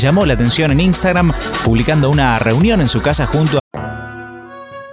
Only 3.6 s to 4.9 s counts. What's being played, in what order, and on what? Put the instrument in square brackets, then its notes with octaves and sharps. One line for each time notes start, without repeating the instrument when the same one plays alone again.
[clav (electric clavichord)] D2 A2 [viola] B3 F4
[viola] C#5